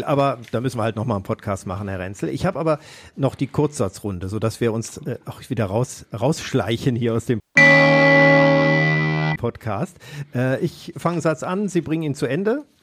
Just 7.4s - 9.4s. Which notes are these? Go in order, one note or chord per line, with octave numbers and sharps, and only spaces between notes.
D#2 C#4 B6 D7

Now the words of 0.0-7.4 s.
Aber da müssen wir halt noch mal einen Podcast machen, Herr Renzel. Ich habe aber noch die Kurzsatzrunde, so dass wir uns äh, auch wieder raus, rausschleichen hier aus dem